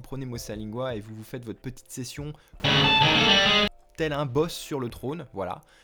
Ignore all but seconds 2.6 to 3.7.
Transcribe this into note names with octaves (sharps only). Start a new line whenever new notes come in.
D2 C#3
A5
C#2 D#3
A#3 A4
G3
G#3